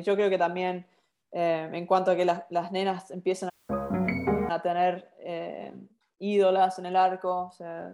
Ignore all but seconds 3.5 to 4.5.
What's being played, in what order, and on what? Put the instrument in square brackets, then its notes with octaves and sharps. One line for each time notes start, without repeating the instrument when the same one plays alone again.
[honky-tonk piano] C#2 C#5 D#6
G2 F#3
F#1 C3 C#7
D#2 G3 G#3 F#5